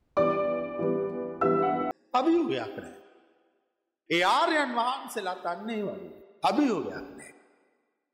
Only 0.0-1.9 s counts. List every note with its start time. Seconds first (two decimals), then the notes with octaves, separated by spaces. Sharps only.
0.17 E3 G3 B3 D5 D6
0.79 E3 G3 B3
1.41 E3 G3 B3 E5 E6
1.62 F#5